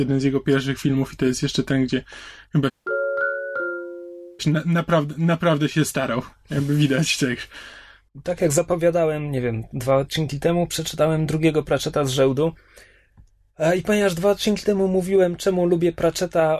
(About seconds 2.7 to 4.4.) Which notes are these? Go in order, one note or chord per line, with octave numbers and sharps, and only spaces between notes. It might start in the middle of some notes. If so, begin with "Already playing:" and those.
F#4 A4 C#5 F6
F6
F#6
F4 C5 F6